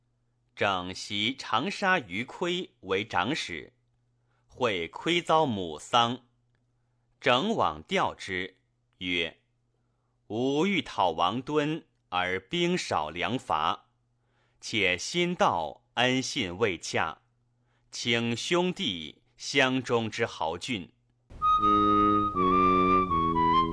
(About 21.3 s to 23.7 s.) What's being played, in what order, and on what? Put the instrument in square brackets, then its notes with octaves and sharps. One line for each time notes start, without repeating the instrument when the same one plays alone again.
[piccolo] D#6
[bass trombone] G#2 [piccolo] D#6
[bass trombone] F#2 [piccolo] D6
[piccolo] C#6
D6
[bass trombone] E2 [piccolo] C#6
[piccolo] B5
C6